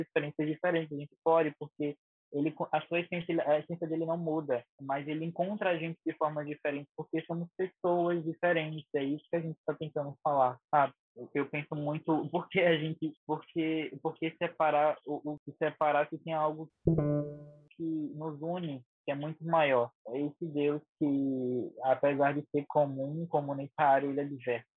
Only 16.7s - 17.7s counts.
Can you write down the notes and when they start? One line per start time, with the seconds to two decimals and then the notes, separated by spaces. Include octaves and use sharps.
16.87 E3
16.98 D3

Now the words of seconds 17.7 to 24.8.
que nos une que é muito maior. É esse Deus que, apesar de ser comum, comunitário, ele é diverso.